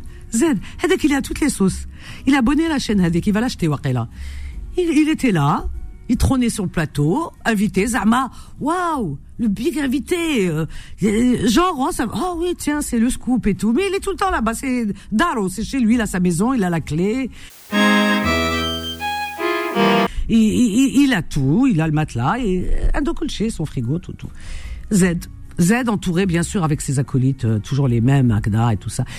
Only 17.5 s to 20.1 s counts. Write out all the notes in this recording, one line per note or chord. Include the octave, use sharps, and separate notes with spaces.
G#3 C4 D#4 C5 A#5 G#6
E2 E5 D6
G6
G#5
E4 F4 G#4
E3 F3 G3 A#3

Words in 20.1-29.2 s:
il, il, il a tout, il a le matelas, et un son frigo, tout, tout. Z, Z entouré bien sûr avec ses acolytes, euh, toujours les mêmes, Akda et tout ça.